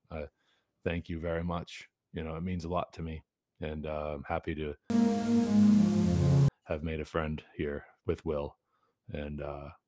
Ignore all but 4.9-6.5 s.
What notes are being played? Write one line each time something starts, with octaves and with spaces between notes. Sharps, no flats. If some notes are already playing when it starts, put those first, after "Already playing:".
Already playing: G#2 A#3
G#2 G#3
F3
F2 C#3